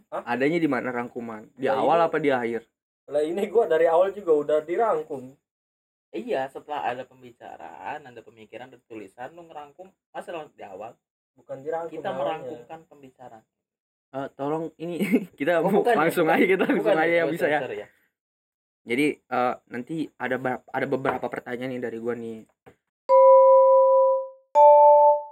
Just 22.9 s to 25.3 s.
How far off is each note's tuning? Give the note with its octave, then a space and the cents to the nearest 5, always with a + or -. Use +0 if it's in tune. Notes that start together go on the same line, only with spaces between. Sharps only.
C5 +25 B5 +0
D5 +0 A5 +0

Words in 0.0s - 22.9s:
Adanya di mana rangkuman? Di Ya, awal ini- apa di akhir? Lah ini gua dari awal juga udah dirangkum. iya setelah ada pembicaraan ada pemikiran ada tulisan lu ngerangkum masa langsung di awal Bukan dirangkum. kita namanya. merangkumkan pembicaraan Eh, tolong ini kita Oh, mau bukan ya, langsung bukan. aja kita langsung Bukan, aja yang bisa ya. sorry Jadi eh, nanti ada ada beberapa pertanyaan nih dari gua nih.